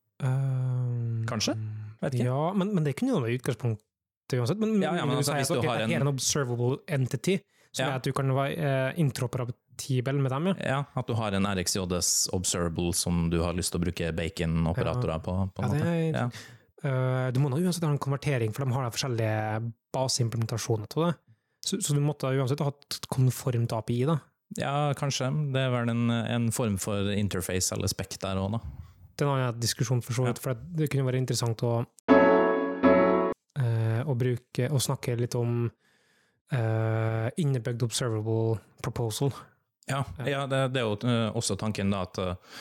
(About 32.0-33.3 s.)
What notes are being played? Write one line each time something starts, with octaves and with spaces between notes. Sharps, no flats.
F#3 C#4 E4 A4 C#5
F#3 C#4 E4 A4 C#5